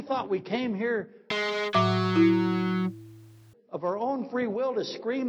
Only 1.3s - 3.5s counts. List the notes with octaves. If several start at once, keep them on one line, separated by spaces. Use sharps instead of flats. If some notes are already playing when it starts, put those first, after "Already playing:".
G#3
A2 F#3 E5 D6
E4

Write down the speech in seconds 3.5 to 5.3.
of our own free will to scream